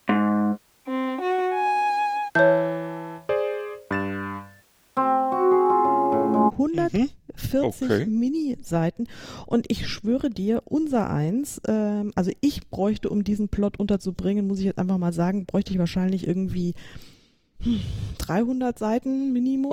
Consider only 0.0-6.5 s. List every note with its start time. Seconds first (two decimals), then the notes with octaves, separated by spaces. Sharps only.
0.09 G#2
0.87 C4
1.21 F#4
1.54 G#5
2.35 E3 C#5 E5 A5 G6
3.29 G#4 C5 D5
3.91 G2 A6 E7
4.97 C4
5.32 F#4
5.51 G#4
5.69 F4
5.84 C#3
6.12 A2
6.34 G#3